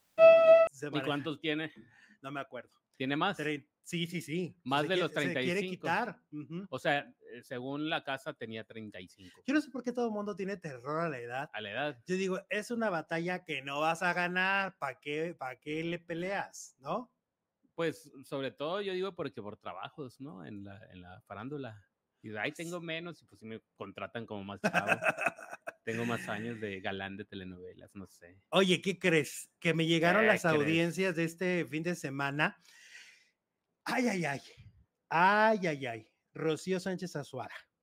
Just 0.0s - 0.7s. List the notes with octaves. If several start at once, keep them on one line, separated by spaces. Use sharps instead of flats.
E5